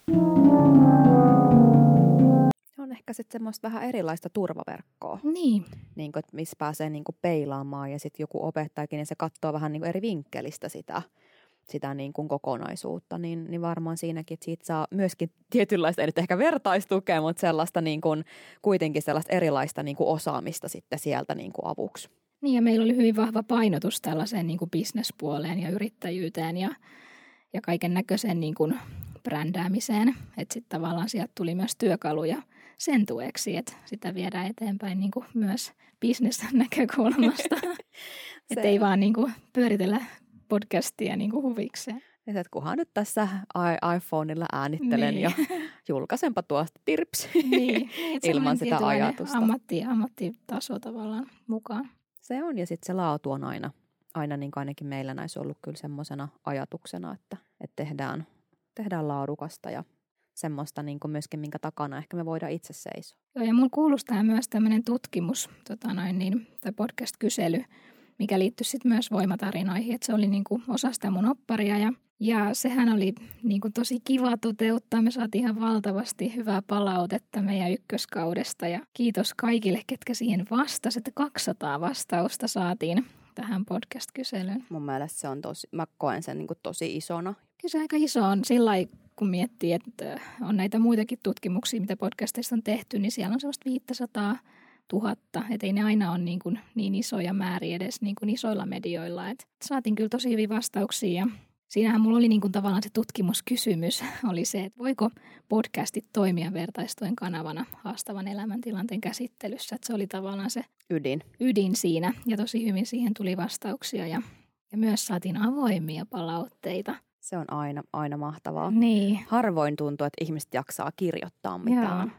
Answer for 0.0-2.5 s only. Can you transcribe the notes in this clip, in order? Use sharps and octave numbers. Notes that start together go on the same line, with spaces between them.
E4
F3 D#4
G#3 C#4
D4
D3
C#4
C4
D3
F3 B3
G#3
D3 A#3
D3
F3
G#3 C4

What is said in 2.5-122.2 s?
on ehkä sitten semmoista vähän erilaista turvaverkkoa. Niin. niin kuin, että missä pääsee niin kuin peilaamaan ja sitten joku opettajakin, niin se katsoo vähän niin kuin eri vinkkelistä sitä, sitä niin kuin kokonaisuutta, niin, niin varmaan siinäkin, että siitä saa myöskin tietynlaista, ei nyt ehkä vertaistukea, mutta sellaista niin kuin, kuitenkin sellaista erilaista niin kuin osaamista sitten sieltä niin kuin avuksi. Niin ja meillä oli hyvin vahva painotus tällaiseen niin kuin bisnespuoleen ja yrittäjyyteen ja, ja kaiken näköiseen niin kuin brändäämiseen. Että sitten tavallaan sieltä tuli myös työkaluja sen tueksi, että sitä viedään eteenpäin niin kuin myös bisnesnäkökulmasta. että ei vaan niin kuin pyöritellä podcastia niin kuin huvikseen. että kunhan nyt tässä iPhoneilla äänittelen niin. ja julkaisenpa tuosta tirps niin. ilman sitä ajatusta. Ammatti, ammattitaso tavallaan mukaan. Se on ja sitten se laatu on aina, aina niin kuin ainakin meillä näissä ollut kyllä semmoisena ajatuksena, että, että tehdään, tehdään laadukasta ja semmoista niin kuin myöskin, minkä takana ehkä me voidaan itse seisoa. Joo, ja mulla kuulostaa myös tämmöinen tutkimus, tota noin, niin, tai podcast-kysely, mikä liittyy sitten myös voimatarinoihin, että se oli niin kuin osa sitä mun opparia ja, ja sehän oli niin kuin tosi kiva toteuttaa. Me saatiin ihan valtavasti hyvää palautetta meidän ykköskaudesta ja kiitos kaikille, ketkä siihen vastasivat, että 200 vastausta saatiin tähän podcast-kyselyyn. Mun mielestä se on tosi, mä koen sen niin kuin tosi isona. Kyllä se aika iso on sillä kun miettii, että on näitä muitakin tutkimuksia, mitä podcasteista on tehty, niin siellä on sellaista 500 tuhatta. Että ei ne aina ole niin, kuin niin isoja määriä edes niin kuin isoilla medioilla. Et saatiin kyllä tosi hyviä vastauksia ja siinähän mulla oli niin kuin tavallaan se tutkimuskysymys oli se, että voiko podcastit toimia vertaistuen kanavana haastavan elämäntilanteen käsittelyssä. Että se oli tavallaan se ydin. ydin siinä ja tosi hyvin siihen tuli vastauksia ja, ja myös saatiin avoimia palautteita– se on aina, aina mahtavaa. Niin. Harvoin tuntuu, että ihmiset jaksaa kirjoittaa mitään.